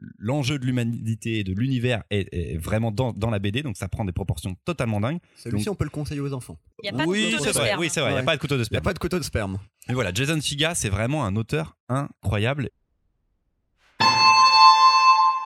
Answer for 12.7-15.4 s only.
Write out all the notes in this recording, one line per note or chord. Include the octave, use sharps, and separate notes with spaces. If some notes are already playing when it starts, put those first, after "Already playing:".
A5 C6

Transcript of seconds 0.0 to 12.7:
l'enjeu de l'humanité et de l'univers est, est vraiment dans, dans la BD, donc ça prend des proportions totalement dingues. Celui-ci, on peut le conseiller aux enfants. Il n'y a pas oui, de couteau c'est de vrai. sperme. Oui, c'est vrai. Il n'y a pas de couteau de Il n'y a sperme. pas de couteau de sperme. Et voilà, Jason Chiga, c'est vraiment un auteur incroyable.